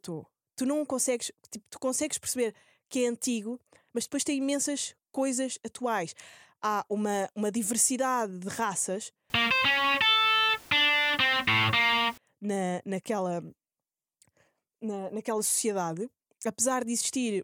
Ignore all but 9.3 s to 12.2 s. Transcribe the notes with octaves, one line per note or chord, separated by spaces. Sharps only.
A#3
C5
C#4
A4
D4
C4
A2
A#3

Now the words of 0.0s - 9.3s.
estou? Tu não consegues, tipo, tu consegues perceber que é antigo, mas depois tem imensas coisas atuais. Há uma, uma diversidade de raças